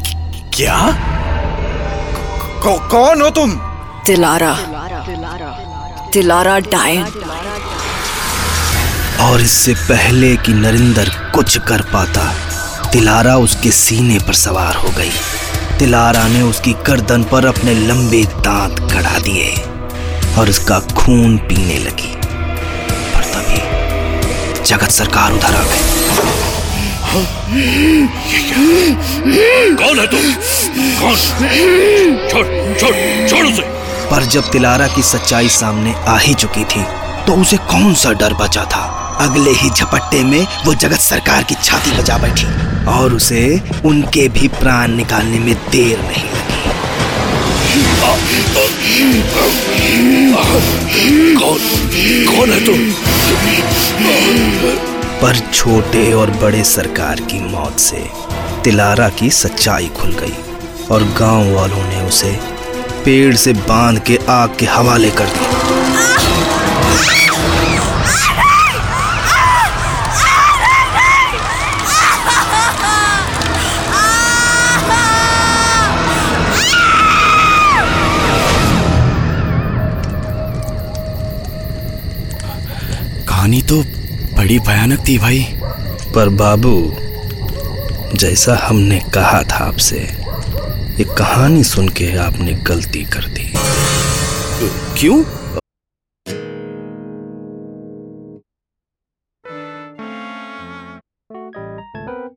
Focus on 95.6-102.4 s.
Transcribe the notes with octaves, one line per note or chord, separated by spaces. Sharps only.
E2 A#2 D3 D#3 G#3
D#3 D4 A4 B4
A3 C4 C#4 F5
F2
A3 F#4
A1 G3 D#5 G#6
A#5
G#1 C#2 A3 A5 G#6
B3 C4 A#4 B4 G5